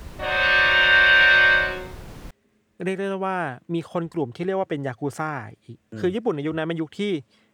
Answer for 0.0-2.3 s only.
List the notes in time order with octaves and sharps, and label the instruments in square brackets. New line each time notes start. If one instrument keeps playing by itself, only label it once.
[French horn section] F#3 D#4 F#4 C5 D5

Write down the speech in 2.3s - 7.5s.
เรียกได้ว่ามีคนกลุ่มที่เรียกว่าเป็นยากูซ่าอีกคือญี่ปุ่นในยุคนั้นเป็นยุคที่